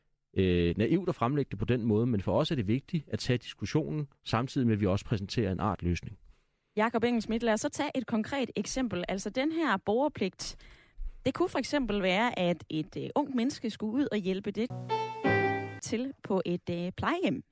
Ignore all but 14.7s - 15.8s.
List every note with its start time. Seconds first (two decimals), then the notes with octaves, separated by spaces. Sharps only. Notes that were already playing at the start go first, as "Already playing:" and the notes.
Already playing: B2 F#3
14.89 A4
15.24 G#2 E3 G#3 C#4 G4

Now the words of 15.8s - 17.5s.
til på et øh, plejehjem.